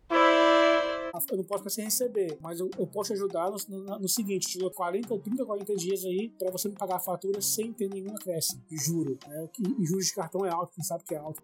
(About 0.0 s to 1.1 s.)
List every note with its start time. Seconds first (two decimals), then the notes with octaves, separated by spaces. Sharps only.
0.12 E4 C5 D5